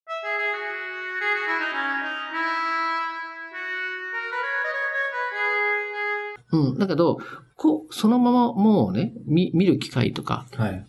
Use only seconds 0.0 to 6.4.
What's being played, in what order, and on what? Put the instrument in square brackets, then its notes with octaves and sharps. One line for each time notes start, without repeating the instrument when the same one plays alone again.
[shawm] E5
G#4
G#4
F#4
G#4
F#4
E4
D#4
C#4
D#4
E4
F#4
A#4
B4
C#5
D#5
C#5
C#5
B4
G#4
G#4